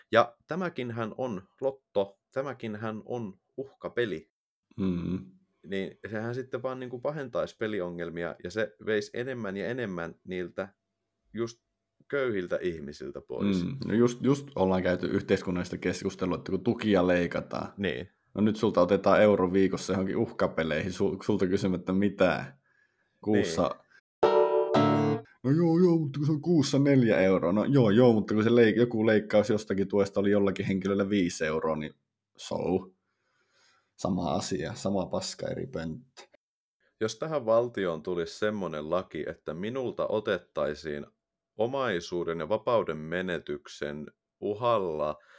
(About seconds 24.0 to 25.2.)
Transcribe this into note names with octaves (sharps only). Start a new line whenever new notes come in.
E3 G3 F#4 A4 A#4 D5
A2 D3 A#3 E5